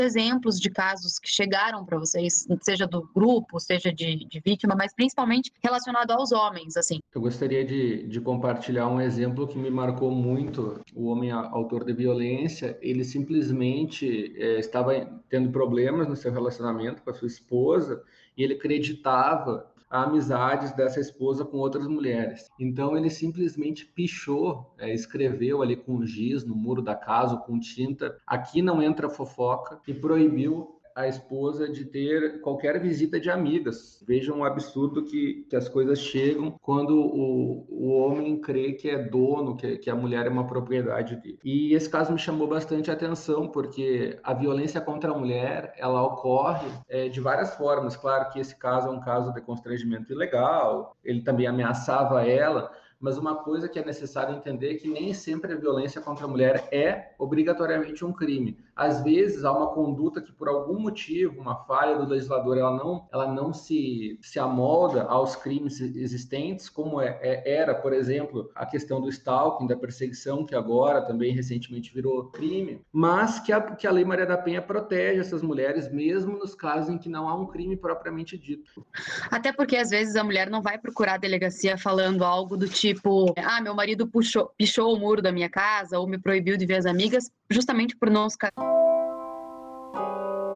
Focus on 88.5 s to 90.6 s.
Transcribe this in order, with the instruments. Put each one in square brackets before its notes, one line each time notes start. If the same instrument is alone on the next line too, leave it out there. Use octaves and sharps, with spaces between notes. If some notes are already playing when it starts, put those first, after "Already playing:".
[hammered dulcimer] C4 E4
G3 G#4 B4 C#5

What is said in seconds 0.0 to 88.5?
exemplos de casos que chegaram para vocês, seja do grupo, seja de, de, vítima, mas principalmente relacionado aos homens, assim. Eu gostaria de, de compartilhar um exemplo que me marcou muito. O homem autor de violência, ele simplesmente é, estava tendo problemas no seu relacionamento com a sua esposa e ele acreditava amizades dessa esposa com outras mulheres. Então ele simplesmente pichou, é, escreveu ali com giz no muro da casa, com tinta, aqui não entra fofoca, e proibiu a esposa de ter qualquer visita de amigas. Vejam o absurdo que, que as coisas chegam quando o, o homem crê que é dono, que, que a mulher é uma propriedade dele. E esse caso me chamou bastante atenção, porque a violência contra a mulher, ela ocorre é, de várias formas. Claro que esse caso é um caso de constrangimento ilegal, ele também ameaçava ela, mas uma coisa que é necessário entender é que nem sempre a violência contra a mulher é obrigatoriamente um crime. Às vezes há uma conduta que por algum motivo, uma falha do legislador, ela não, ela não se, se amolda aos crimes existentes, como é, é, era, por exemplo, a questão do stalking, da perseguição, que agora também recentemente virou crime, mas que a, que a Lei Maria da Penha protege essas mulheres, mesmo nos casos em que não há um crime propriamente dito. Até porque às vezes a mulher não vai procurar a delegacia falando algo do tipo tipo, ah, meu marido puxou, pichou o muro da minha casa ou me proibiu de ver as amigas, justamente por não,